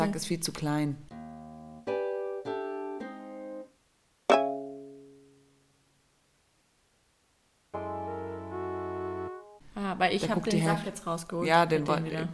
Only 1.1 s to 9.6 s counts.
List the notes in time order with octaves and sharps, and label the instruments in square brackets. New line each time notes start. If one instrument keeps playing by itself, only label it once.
[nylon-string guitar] D#2
G4 B4 D5 G#5
D4 G4 A4 E5
G#3 C4 D#4 C5
[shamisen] C#3 E5 G#5
[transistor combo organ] F#2 E4 A4 [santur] G#3 C6 D6
[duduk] A#4
F#4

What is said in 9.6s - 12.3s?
Ah, weil ich habe den Sack Hälfte- jetzt rausgeholt. Ja, den, wieder.